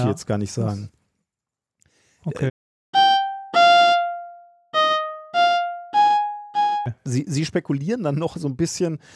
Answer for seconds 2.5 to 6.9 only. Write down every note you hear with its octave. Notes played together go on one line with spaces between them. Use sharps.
G5
F5
D#5
F5
G#5
G#5